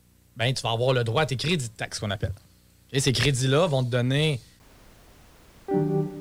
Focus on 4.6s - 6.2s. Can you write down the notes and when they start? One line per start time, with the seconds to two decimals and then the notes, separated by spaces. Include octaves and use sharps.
5.68 G4
5.71 D4
5.74 F#3
5.76 D#3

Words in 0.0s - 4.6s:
ben, tu vas avoir le droit à tes crédits de taxe qu'on appelle. Et ces crédits-là vont te donner